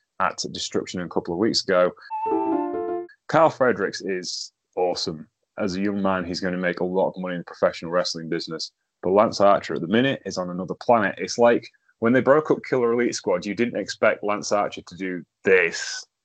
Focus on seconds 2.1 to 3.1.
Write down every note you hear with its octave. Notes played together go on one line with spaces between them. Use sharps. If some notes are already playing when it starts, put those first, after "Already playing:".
Already playing: A5
A4
E4 G4
E4
D4 F4
F4 A4
F4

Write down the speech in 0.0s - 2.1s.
at Destruction a couple of weeks ago.